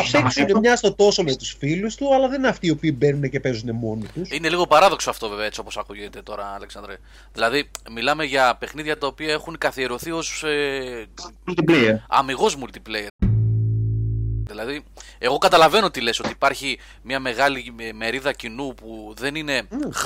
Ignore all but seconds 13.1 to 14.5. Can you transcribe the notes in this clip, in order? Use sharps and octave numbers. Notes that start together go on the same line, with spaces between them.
A1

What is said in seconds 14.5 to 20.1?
Δηλαδή, εγώ καταλαβαίνω τι λες, ότι υπάρχει μια μεγάλη μερίδα κοινού που δεν είναι mm.